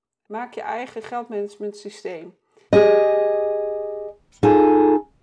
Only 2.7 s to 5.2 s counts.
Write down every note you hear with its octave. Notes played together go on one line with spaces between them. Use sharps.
G4 G#4 D#5
D#4 F4 G#4 A4